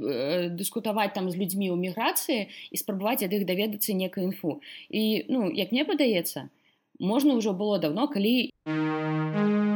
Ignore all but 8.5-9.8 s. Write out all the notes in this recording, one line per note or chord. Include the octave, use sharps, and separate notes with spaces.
D#3
G#3